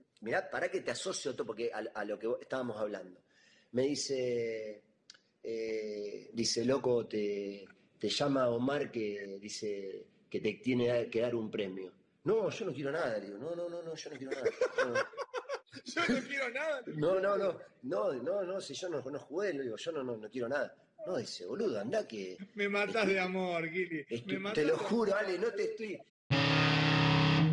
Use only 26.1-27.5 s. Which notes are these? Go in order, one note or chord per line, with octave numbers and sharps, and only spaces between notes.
D#3 C#4